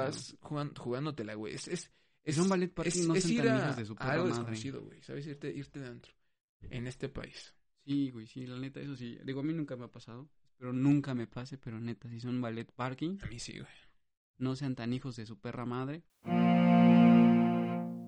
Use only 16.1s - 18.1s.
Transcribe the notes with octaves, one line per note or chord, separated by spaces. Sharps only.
A#2 F3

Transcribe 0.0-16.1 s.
vas jugando, jugándotela, güey. Es, es, Es un ballet parking, es, no es ir a, de su a algo madre. desconocido, güey. ¿Sabes? Irte, irte dentro. En este país. Sí, güey, sí, la neta, eso sí. Digo, a mí nunca me ha pasado. Espero nunca me pase, pero neta, si son ballet parking, A mí sí, güey. no sean tan hijos de su perra madre.